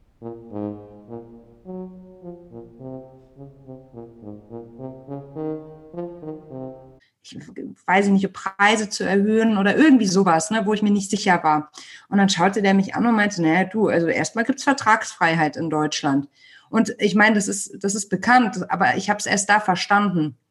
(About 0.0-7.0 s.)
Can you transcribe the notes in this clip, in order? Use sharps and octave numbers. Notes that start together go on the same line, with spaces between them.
A#2
G#2
A#2
F#3
F3
A#2
C3
C#3
C3
A#2
G#2
A#2
C3
C#3
D#3
F3
D#3
C3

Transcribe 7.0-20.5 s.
ich weiß nicht, ob Preise zu erhöhen oder irgendwie sowas, ne, wo ich mir nicht sicher war. Und dann schaute der mich an und meinte, naja, du, also erstmal gibt's Vertragsfreiheit in Deutschland. Und ich meine, das ist, das ist bekannt, aber ich habe es erst da verstanden.